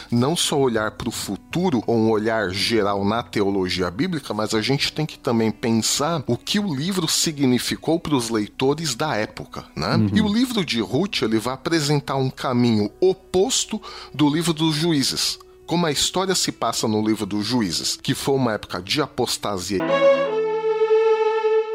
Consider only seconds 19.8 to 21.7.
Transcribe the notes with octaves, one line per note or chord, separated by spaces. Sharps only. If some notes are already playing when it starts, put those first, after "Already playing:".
Already playing: E3 C4
C#5
A4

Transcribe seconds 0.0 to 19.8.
Não só olhar para o futuro ou um olhar geral na teologia bíblica, mas a gente tem que também pensar o que o livro significou para os leitores da época, né? Uhum. E o livro de Ruth, ele vai apresentar um caminho oposto do livro dos juízes. Como a história se passa no livro dos Juízes, que foi uma época de apostasia